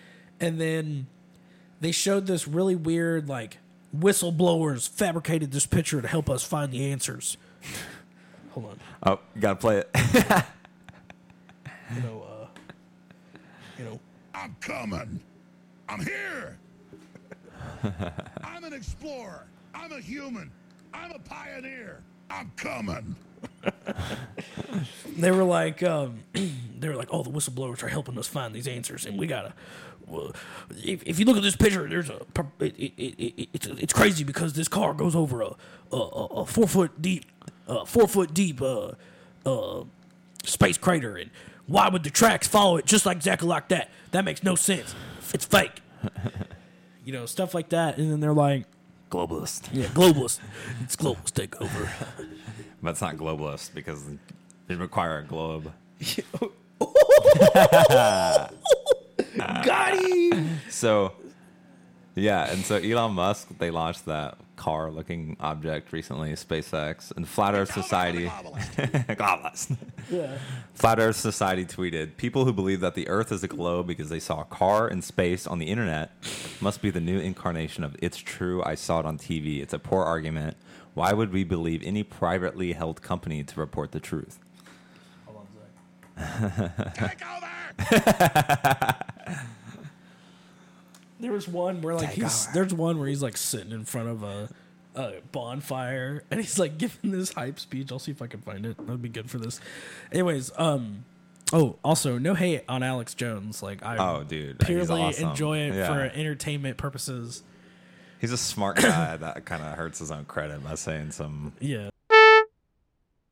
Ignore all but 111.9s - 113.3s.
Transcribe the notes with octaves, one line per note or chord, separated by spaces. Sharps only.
A4